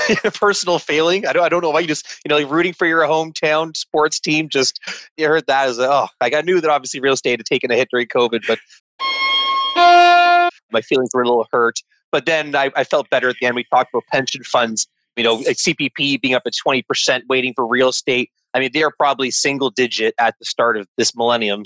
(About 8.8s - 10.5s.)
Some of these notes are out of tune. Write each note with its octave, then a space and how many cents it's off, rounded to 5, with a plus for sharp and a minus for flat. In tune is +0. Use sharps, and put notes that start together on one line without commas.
C#6 -45
F4 +5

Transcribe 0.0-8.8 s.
personal failing. I don't, I don't know why you just, you know, like rooting for your hometown sports team. Just you heard that as, a, oh, like I knew that obviously real estate had taken a hit during COVID, but